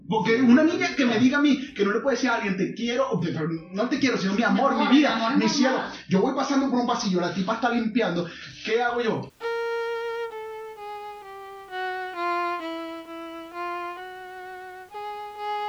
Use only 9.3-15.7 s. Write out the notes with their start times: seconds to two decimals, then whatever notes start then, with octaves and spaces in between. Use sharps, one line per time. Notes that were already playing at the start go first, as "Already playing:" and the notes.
9.41 A#4
10.32 A4
10.79 G#4
11.24 G4
11.70 F#4
12.16 F4
12.62 E4
13.07 E4
13.54 F4
14.00 F#4
14.91 G#4
15.37 G#4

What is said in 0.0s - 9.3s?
Porque una niña que me diga a mí que no le puede decir a alguien te quiero, o te- pero no te quiero, sino mi amor, Mi amor, mi vida, mi amor, mi mi cielo. amor. Yo voy pasando por un pasillo, la tipa está limpiando. ¿Qué hago yo?